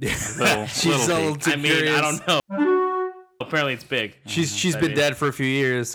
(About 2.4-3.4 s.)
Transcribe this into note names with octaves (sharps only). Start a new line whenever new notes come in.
G3
D4
F#4